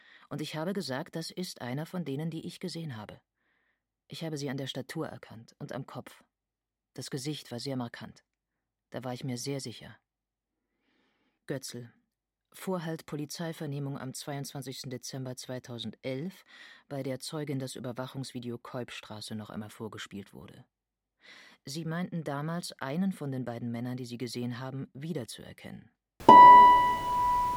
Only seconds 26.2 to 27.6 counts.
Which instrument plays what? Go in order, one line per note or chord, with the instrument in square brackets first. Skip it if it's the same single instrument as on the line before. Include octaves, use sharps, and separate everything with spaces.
[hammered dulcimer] B5